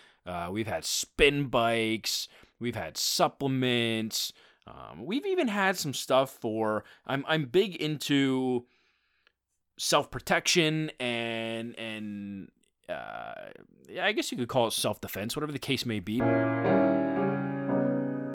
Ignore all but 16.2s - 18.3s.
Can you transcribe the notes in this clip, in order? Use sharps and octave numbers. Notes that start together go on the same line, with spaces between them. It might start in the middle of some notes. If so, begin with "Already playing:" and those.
Already playing: A#2 A#3 C#4 E4
D#3 G3 C#4 E4
C#3 G3 C#4
C#3 G3 B3 D#4